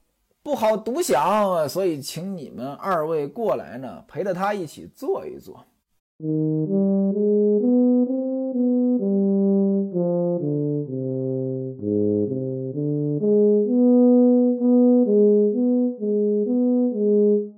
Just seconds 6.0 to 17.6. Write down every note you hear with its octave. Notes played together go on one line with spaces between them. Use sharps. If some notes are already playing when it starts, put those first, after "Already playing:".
D#3
G3
G#3
B3
C4
B3
G3
F3
D3
C3
G#2
C3
D3
G#3
B3
B3
G#3
B3
G#3
B3
G#3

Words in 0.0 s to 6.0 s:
不好独享，所以请你们二位过来呢，陪着他一起坐一坐。”